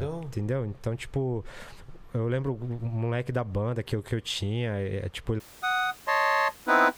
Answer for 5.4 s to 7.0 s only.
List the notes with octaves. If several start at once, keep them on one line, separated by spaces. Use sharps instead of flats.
F#5 D#6
C#5 D#5 A5 C6
B3 C4 D#4 E4 B4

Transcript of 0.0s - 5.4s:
Então- Entendeu? Então, tipo, eu lembro o moleque da banda que eu, que eu tinha, é, é, tipo, ele